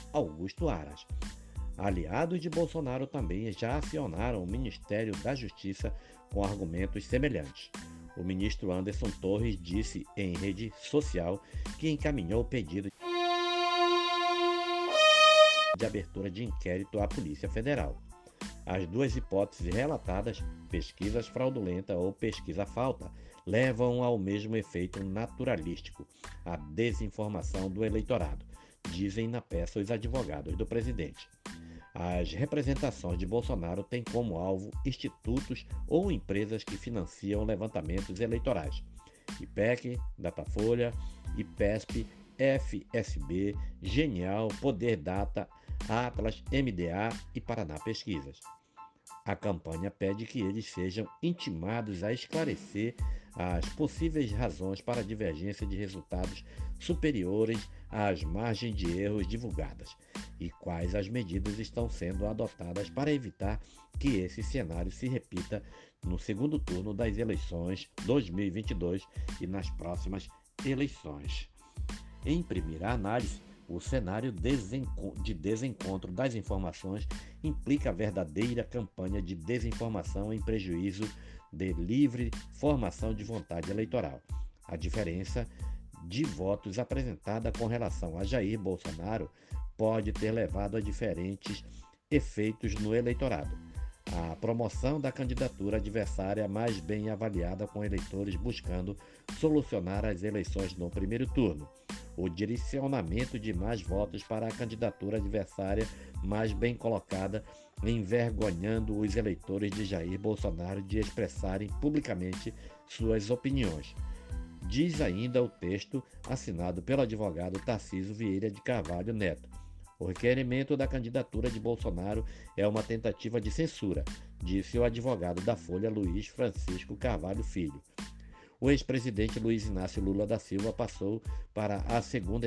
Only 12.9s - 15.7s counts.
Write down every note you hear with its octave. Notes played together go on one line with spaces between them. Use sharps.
F4
D#5